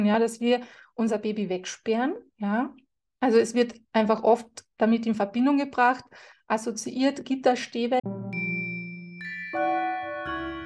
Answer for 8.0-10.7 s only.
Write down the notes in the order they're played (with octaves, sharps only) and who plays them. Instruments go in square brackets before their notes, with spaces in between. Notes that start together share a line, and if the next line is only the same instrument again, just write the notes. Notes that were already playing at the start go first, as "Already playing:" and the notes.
[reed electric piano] A#2 G3
[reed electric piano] F3 [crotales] D7
[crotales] A6 B6
[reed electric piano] E4 D5 F#5 [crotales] C#6 F#6
[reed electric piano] C#2 E4 C#6 [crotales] F6 G#6 F#7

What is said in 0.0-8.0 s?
ja, dass wir unser Baby wegsperren, ja. Also es wird einfach oft damit in Verbindung gebracht, assoziiert. Gitterstäbe,